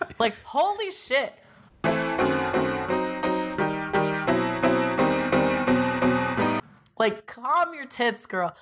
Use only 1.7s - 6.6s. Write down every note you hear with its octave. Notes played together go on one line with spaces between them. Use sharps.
E3 A3 C4 E4
F#2 D#3 A3 C4 F#4
F#2 D#3 A3 C4 F#4
F#3 C4 D#4
F#3 C4 D#4
D#3 G3 D#4 G4
D#3 G3 D#4 G4
B2 F#3 C4 E4
B2 F#3 C4 E4
E2 D#3 G3 C4 D#4
E2 D#3 G3 C4 D#4
E2 B2 F#3 C4
E2 B2 F#3 C4
A2 G3 B3 D#4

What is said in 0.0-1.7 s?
Like, holy shit.